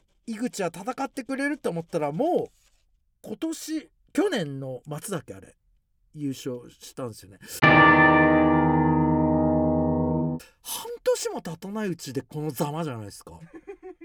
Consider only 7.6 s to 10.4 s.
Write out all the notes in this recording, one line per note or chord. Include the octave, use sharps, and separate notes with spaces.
E2 D#3 D5